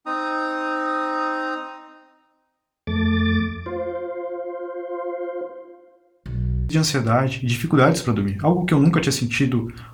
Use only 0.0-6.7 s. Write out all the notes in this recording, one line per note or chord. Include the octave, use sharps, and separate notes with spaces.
C4 D#4 A#5 D#6
F2 A3 D6 A6
F4 C5
B1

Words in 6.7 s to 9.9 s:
de ansiedade e dificuldades para dormir, algo que eu nunca tinha sentido